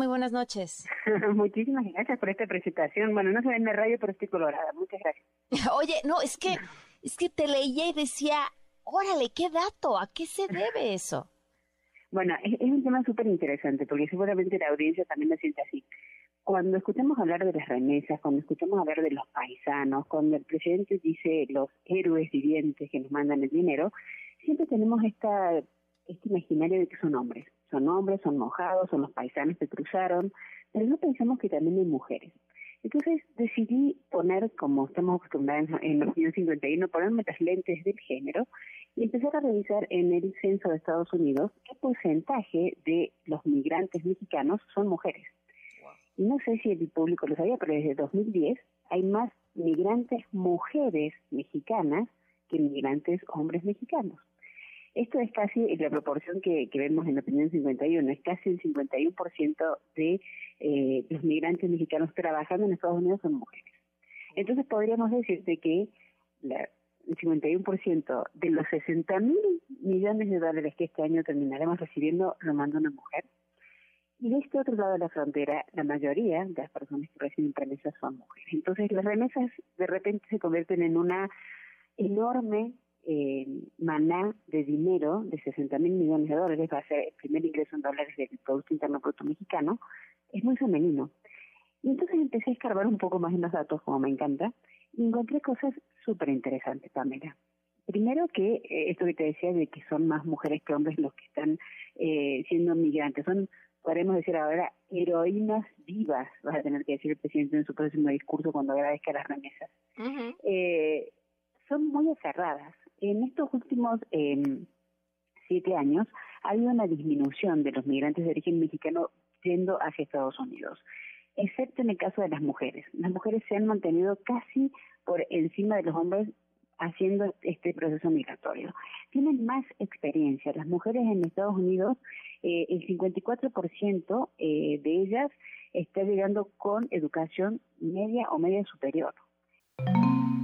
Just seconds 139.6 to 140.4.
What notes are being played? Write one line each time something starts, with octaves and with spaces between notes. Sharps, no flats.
C3
F#3
A#3
C4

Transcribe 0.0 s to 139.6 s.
Muy buenas noches. Muchísimas gracias por esta presentación. Bueno, no se ve en la radio, pero estoy colorada. Muchas gracias. Oye, no, es que, es que te leía y decía, órale, qué dato, ¿a qué se debe eso? Bueno, es, un tema súper interesante, porque seguramente la audiencia también lo siente así. Cuando escuchamos hablar de las remesas, cuando escuchamos hablar de los paisanos, cuando el presidente dice los héroes vivientes que nos mandan el dinero, siempre tenemos esta este imaginario de que son hombres. Son hombres, son mojados, son los paisanos que cruzaron, pero no pensamos que también hay mujeres. Entonces decidí poner, como estamos acostumbrados en la opinión 51, ponerme las lentes del género y empezar a revisar en el censo de Estados Unidos qué porcentaje de los migrantes mexicanos son mujeres. No sé si el público lo sabía, pero desde 2010 hay más migrantes mujeres mexicanas que migrantes hombres mexicanos. Esto es casi la proporción que, vemos en la opinión 51, es casi el 51% de eh, los migrantes mexicanos trabajando en Estados Unidos son mujeres. Entonces podríamos decirte que la, el 51% de los 60 mil millones de dólares que este año terminaremos recibiendo lo manda una mujer. Y de este otro lado de la frontera, la mayoría de las personas que reciben remesas son mujeres. Entonces las remesas de repente se convierten en una enorme eh, maná de dinero de 60 mil millones de dólares, va a ser el primer ingreso en dólares del Producto Interno Bruto Mexicano, es muy femenino. Y entonces empecé a escarbar un poco más en los datos, como me encanta, y encontré cosas súper interesantes, Pamela. Primero que eh, esto que te decía de que son más mujeres que hombres los que están eh, siendo migrantes, son, podemos decir ahora, heroínas vivas, vas a tener que decir el presidente en su próximo discurso cuando agradezca las remesas. eh, son muy aferradas, en estos últimos eh, siete años ha habido una disminución de los migrantes de origen mexicano yendo hacia Estados Unidos, excepto en el caso de las mujeres. Las mujeres se han mantenido casi por encima de los hombres haciendo este proceso migratorio. Tienen más experiencia. Las mujeres en Estados Unidos, eh, el 54% eh, de ellas está llegando con educación media o media superior.